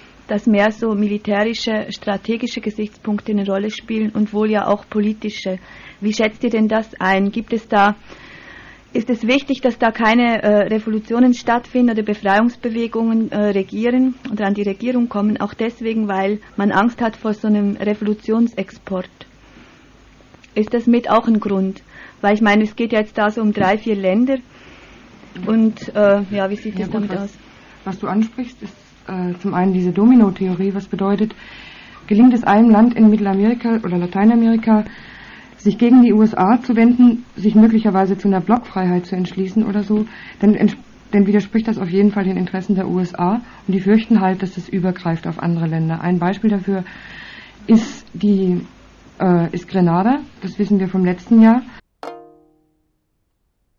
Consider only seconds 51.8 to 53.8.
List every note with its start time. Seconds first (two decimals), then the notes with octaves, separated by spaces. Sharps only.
52.03 D#3 D#4 F4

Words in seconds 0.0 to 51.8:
Dass mehr so militärische, strategische Gesichtspunkte eine Rolle spielen und wohl ja auch politische. Wie schätzt ihr denn das ein? Gibt es da, ist es wichtig, dass da keine äh, Revolutionen stattfinden oder Befreiungsbewegungen äh, regieren oder an die Regierung kommen? Auch deswegen, weil man Angst hat vor so einem Revolutionsexport. Ist das mit auch ein Grund? Weil ich meine, es geht ja jetzt da so um drei, vier Länder. Und äh, ja, wie sieht ja, das damit was, aus? Was du ansprichst, ist äh, zum einen diese Domino-Theorie, was bedeutet, gelingt es einem Land in Mittelamerika oder Lateinamerika, sich gegen die USA zu wenden, sich möglicherweise zu einer Blockfreiheit zu entschließen oder so, dann, dann widerspricht das auf jeden Fall den Interessen der USA und die fürchten halt, dass das übergreift auf andere Länder. Ein Beispiel dafür ist die äh, ist Grenada, das wissen wir vom letzten Jahr,